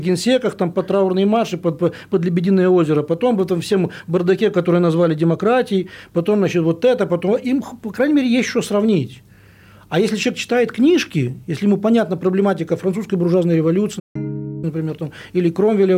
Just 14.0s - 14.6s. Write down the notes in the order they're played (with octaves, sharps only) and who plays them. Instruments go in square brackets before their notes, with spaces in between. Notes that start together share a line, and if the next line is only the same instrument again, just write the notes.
[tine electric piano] C#3 G#3 D#4 G#4